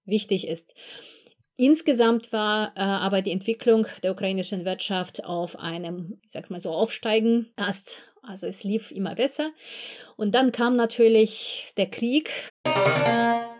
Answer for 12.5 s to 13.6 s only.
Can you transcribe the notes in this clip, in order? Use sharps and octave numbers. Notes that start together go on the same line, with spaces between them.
D#4
G3
D#3
D4
A#3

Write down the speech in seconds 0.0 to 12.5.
wichtig ist. Insgesamt war äh, aber die Entwicklung der ukrainischen Wirtschaft auf einem, ich sag mal so, aufsteigen Ast. Also es lief immer besser. Und dann kam natürlich der Krieg,